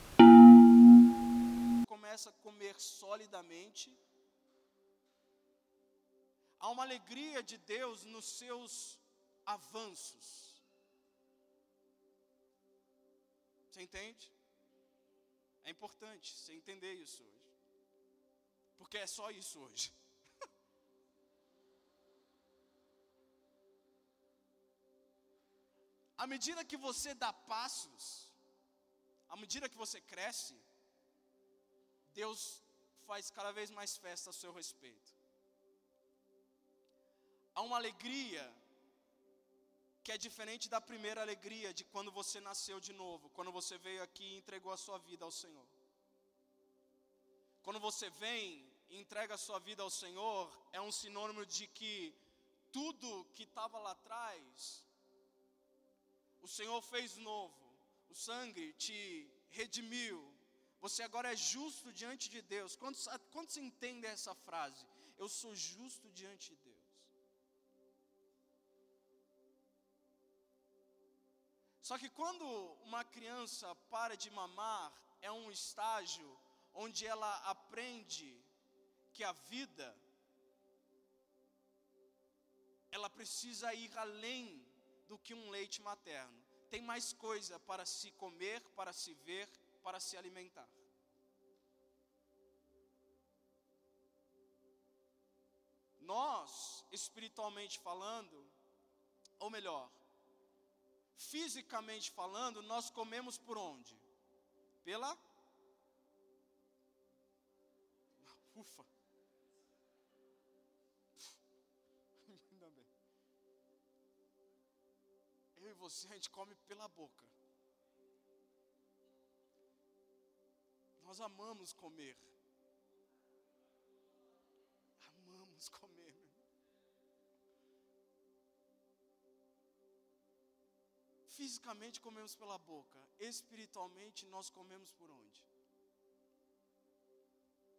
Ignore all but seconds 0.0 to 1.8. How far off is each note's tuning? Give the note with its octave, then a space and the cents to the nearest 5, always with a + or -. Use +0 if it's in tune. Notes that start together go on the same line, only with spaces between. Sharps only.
A#3 +35